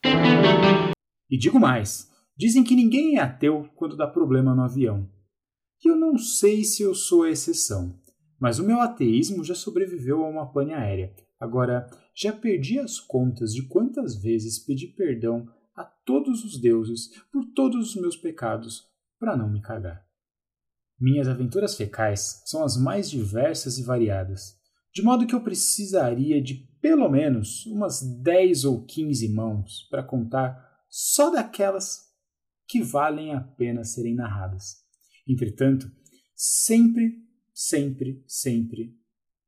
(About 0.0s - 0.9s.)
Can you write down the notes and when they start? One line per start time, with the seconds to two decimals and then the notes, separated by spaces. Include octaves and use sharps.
0.05 D3 C4
0.13 E3
0.20 D3 B3
0.37 G3
0.44 F#3 A3
0.64 G3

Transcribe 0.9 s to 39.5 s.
E digo mais, Dizem que ninguém é ateu quando dá problema no avião. E eu não sei se eu sou a exceção, mas o meu ateísmo já sobreviveu a uma pane aérea. Agora, já perdi as contas de quantas vezes pedi perdão a todos os deuses por todos os meus pecados para não me cagar. Minhas aventuras fecais são as mais diversas e variadas, de modo que eu precisaria de pelo menos umas 10 ou 15 mãos para contar só daquelas que valem a pena serem narradas. Entretanto, sempre, sempre, sempre